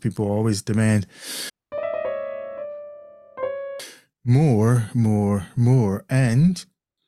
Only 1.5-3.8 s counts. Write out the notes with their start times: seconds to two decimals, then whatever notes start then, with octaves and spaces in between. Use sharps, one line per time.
1.72 D5
1.78 D#5
1.83 E5
1.94 D#5
2.05 C#5
2.57 D5
3.37 C5
3.43 C#5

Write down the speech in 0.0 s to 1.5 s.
People always demand